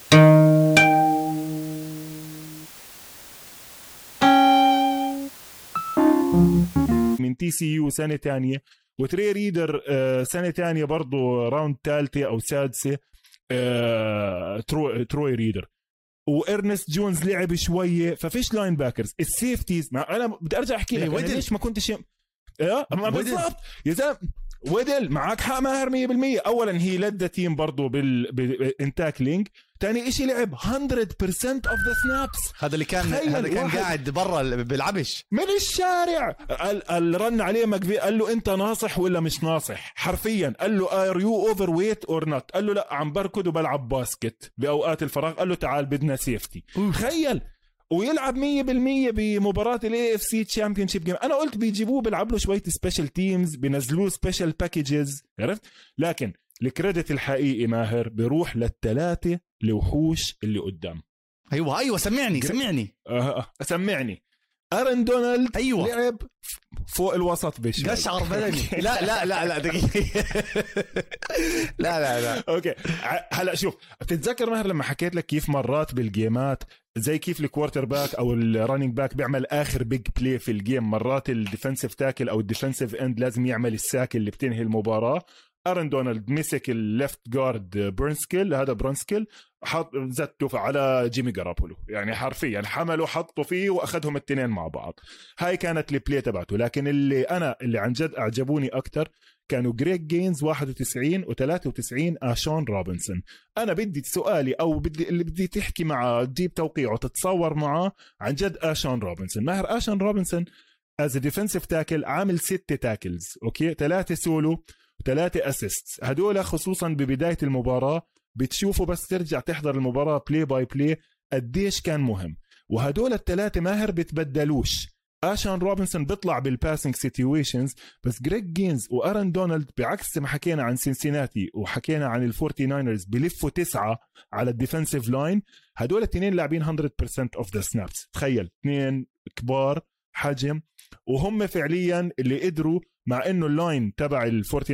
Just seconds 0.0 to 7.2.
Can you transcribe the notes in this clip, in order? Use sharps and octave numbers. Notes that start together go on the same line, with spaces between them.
D#3
G5
C#4 G5
E6
C#4 D#4 F4 A5
D2 F3
D#2 C#4
A#3 F4